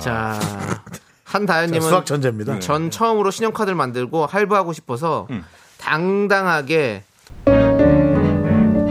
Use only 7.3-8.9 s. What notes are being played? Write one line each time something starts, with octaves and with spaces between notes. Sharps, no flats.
A1 A2 F#3 A#3 C#4 D#4
D2 D3 F3 D4
F#2 D#3 G#3 B3
G2 D#3 F#3 A3
D4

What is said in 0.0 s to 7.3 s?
자, 한다현님은 수학 천재입니다. 전 처음으로 신용카드를 만들고 할부하고 싶어서 음. 당당하게